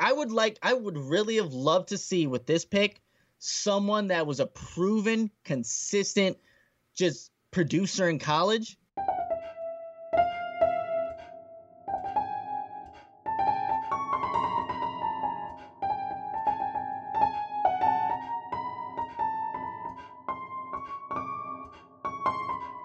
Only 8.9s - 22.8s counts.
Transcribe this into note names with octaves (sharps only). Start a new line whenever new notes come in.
G5
F#5
F5
E5
E5
F5
E5
G5
F#5
G5
G#5
A5
G5
G#5
A5
C#6
C6
B5
A#5
B5
A#5
B5
A#5
A5
G#5
G5
G#5
G5
A5
G#5
G5
G#5
A5
G#5
F#5
A5
G#5
A#5
B5
A#5
A5
B5
A#5
B5
C6
C#6
C#6
D6
C#6
C6
B5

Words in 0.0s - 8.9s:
I would like I would really have loved to see with this pick someone that was a proven, consistent, just producer in college.